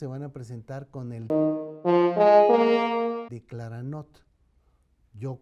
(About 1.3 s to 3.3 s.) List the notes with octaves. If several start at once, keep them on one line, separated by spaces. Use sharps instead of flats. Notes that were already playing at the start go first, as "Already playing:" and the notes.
Already playing: D#3
F3
G#3
A#3